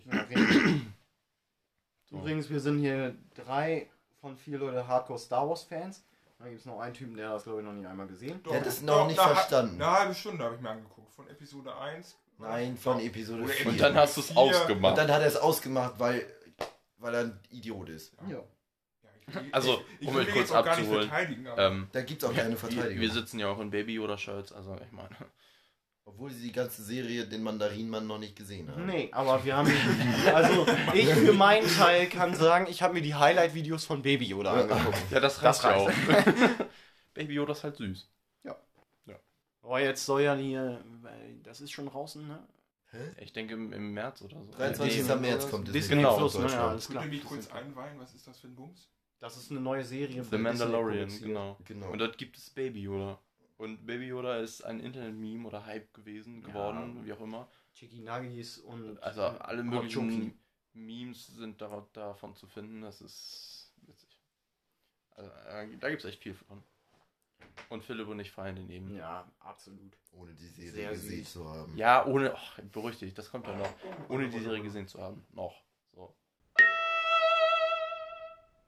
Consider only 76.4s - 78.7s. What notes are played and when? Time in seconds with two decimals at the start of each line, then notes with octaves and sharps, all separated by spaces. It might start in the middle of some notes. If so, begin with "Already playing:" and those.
76.59 E5 A#6